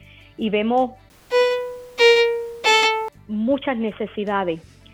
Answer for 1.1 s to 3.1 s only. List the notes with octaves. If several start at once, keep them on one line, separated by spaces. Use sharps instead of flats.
B4
A#4
A4